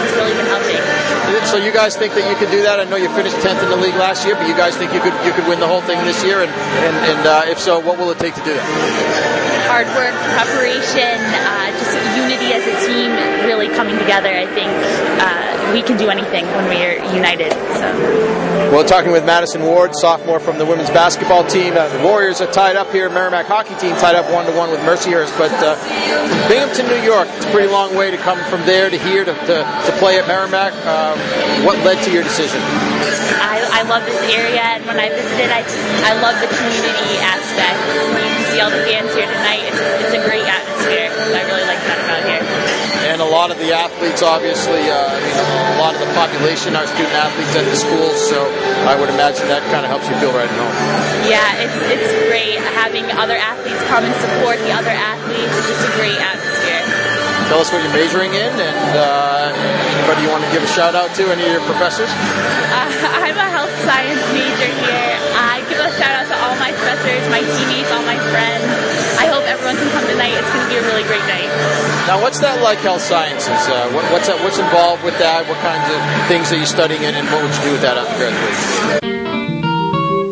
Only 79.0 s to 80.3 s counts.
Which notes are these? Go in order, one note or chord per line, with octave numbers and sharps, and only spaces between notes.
G3 A#3
G3
E4
A#3 D4
E3
E3 A#4
G3
E3 C#5
G3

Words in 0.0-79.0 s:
it's really been helping. So you guys think that you could do that? I know you finished tenth in the league last year, but you guys think you could you could win the whole thing this year? And and, and uh, if so, what will it take to do that? Hard work, preparation, uh, just unity as a team, really coming together. I think uh, we can do anything when we are united. So. Well, talking with Madison Ward, sophomore from the women's basketball team. Uh, the Warriors are tied up here. Merrimack hockey team tied up one to one with Mercyhurst. But uh, from Binghamton, New York, it's a pretty long way to come from there to here to, to, to play at Merrimack. Um, what led to your decision? I, I love this area, and when I visited, I, I love the community aspect. You can see all the fans here tonight. It's, it's a great atmosphere. I really like that about here. And a lot of the athletes, obviously, uh, I mean, a lot of the population are student athletes at the schools, so I would imagine that kind of helps you feel right at home. Yeah, it's it's great having other athletes come and support the other athletes. It's just a great atmosphere. Tell us what you're majoring in, and uh, anybody you want to give a shout out to, any of your professors? Uh, I'm a health science major here. I give a shout out to all my professors, my teammates, all my friends. I everyone can come tonight. It's going to be a really great night. Now, what's that like, health sciences? Uh, what, what's that, what's involved with that? What kinds of things are you studying, and, and what would you do with that after graduation?